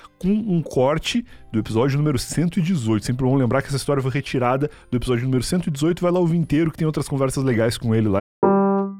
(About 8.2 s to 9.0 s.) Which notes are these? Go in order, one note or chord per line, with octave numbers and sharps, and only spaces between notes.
G3